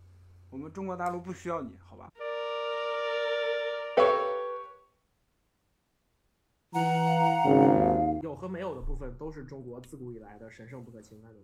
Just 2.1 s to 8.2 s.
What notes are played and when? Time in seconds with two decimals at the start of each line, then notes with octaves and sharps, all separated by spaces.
2.21 A#4 D5
3.97 G4 A4 B4 C#5 F5
6.74 E3 F#5 A#5
7.07 F5
7.44 G#1 C#3
7.74 D#2